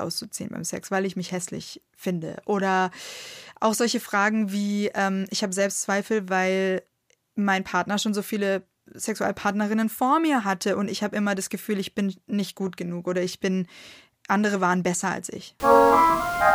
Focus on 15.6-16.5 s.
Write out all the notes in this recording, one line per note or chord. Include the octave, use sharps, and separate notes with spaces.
A#3 C#4 C#5
E4 E5 C6 D6
F5 C6
D#5 F5 G5 G#5